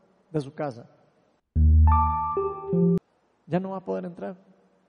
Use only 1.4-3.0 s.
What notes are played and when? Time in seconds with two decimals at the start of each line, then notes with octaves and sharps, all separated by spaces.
1.56 D#2
1.87 A5 D6
2.37 G4
2.73 F3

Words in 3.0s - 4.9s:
Ya no va a poder entrar.